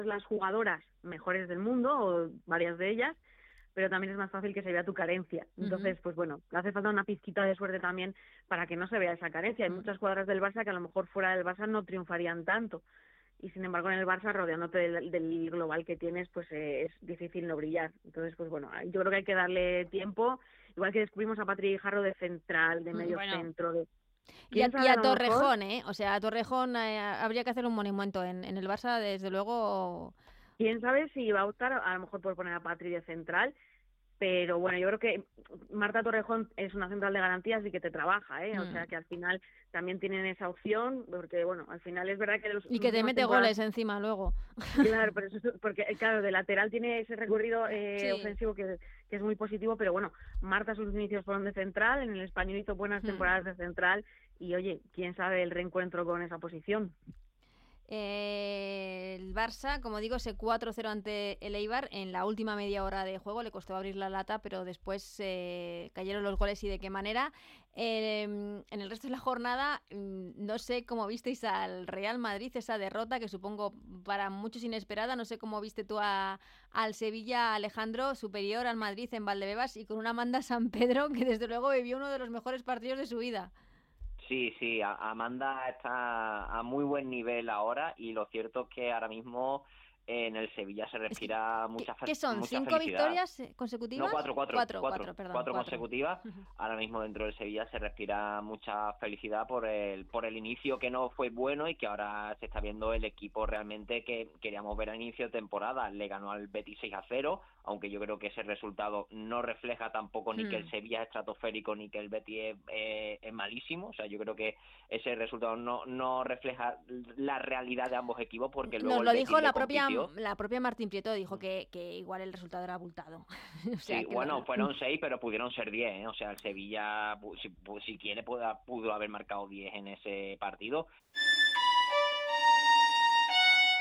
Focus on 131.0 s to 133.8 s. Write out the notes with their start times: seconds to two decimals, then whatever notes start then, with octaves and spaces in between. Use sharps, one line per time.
131.16 A6
131.58 B5
131.92 D5
132.31 A#5
133.29 F#5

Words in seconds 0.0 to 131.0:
las jugadoras mejores del mundo, o varias de ellas, pero también es más fácil que se vea tu carencia. Entonces, pues bueno, hace falta una pizquita de suerte también para que no se vea esa carencia. Hay muchas jugadoras del Barça que a lo mejor fuera del Barça no triunfarían tanto y sin embargo en el Barça rodeándote del, global que tienes pues eh, es difícil no brillar entonces pues bueno yo creo que hay que darle tiempo igual que descubrimos a Patrick Jarro de central de medio centro de y a, Torrejón, ¿eh? O sea, a Torrejón eh, habría que hacer un monumento en, en el Barça, desde luego. ¿Quién sabe si va a optar a lo mejor por poner a Patri de central pero bueno, yo creo que Marta Torrejón es una central de garantías y que te trabaja, ¿eh? O mm. sea que al final también tienen esa opción, porque bueno, al final es verdad que... y que te mete goles encima luego. Claro, pero eso, porque claro, de lateral tiene ese recorrido eh, ofensivo que, que, es muy positivo, pero bueno, Marta sus inicios fueron de central, en el español hizo buenas mm. temporadas de central y oye, quién sabe el reencuentro con esa posición. Eh, el Barça, como digo, ese 4-0 ante el Eibar en la última media hora de juego le costó abrir la lata, pero después eh, cayeron los goles y de qué manera. Em, en el resto de la jornada, mm, no sé cómo visteis al Real Madrid, esa derrota que supongo para muchos inesperada. No sé cómo viste tú a, al Sevilla, Alejandro, superior al Madrid en Valdebebas y con una manda San Pedro que desde luego vivió uno de los mejores partidos de su vida. Sí, sí, Amanda está a muy buen nivel ahora y lo cierto es que ahora mismo en el Sevilla se respira mucha ¿Qué son? ¿Cinco victorias eh, consecutivas? No, cuatro, cuatro. Cuatro, cuatro, perdón, cuatro consecutivas. Ahora mismo dentro del Sevilla se respira mucha felicidad por el, por el inicio que no fue bueno y que ahora se está viendo el equipo realmente que queríamos ver a inicio de temporada. Le ganó al Betis 6 a 0, aunque yo creo que ese resultado no refleja tampoco ni que el hmm. Sevilla es estratosférico ni que el Betis es, es, malísimo. O sea, yo creo que ese resultado no, no refleja la realidad de ambos equipos porque luego... Nos lo dijo la propia la propia Martín Prieto dijo que, que igual el resultado era abultado. sí, bueno, fueron seis, pero pudieron ser diez. ¿eh? O sea, el Sevilla, si, si quiere, pudo, pudo haber marcado diez en ese partido.